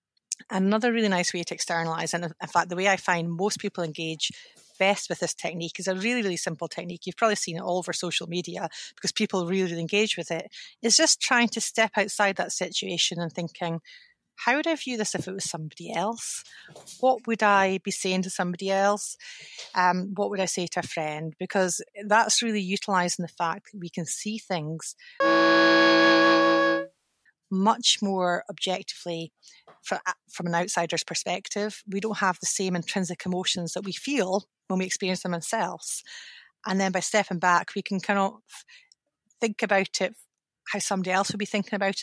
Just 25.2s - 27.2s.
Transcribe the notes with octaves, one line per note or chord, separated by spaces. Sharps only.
E3 C#5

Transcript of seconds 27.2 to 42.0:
much more objectively from, from an outsider's perspective. We don't have the same intrinsic emotions that we feel when we experience them ourselves. And then by stepping back, we can kind of think about it how somebody else would be thinking about it.